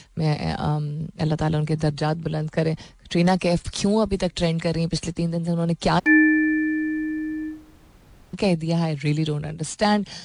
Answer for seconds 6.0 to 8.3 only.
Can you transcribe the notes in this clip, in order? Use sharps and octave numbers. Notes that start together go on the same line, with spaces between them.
D#4 A6 D7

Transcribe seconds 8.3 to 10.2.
कह दिया है रियली डोंट अंडरस्टैंड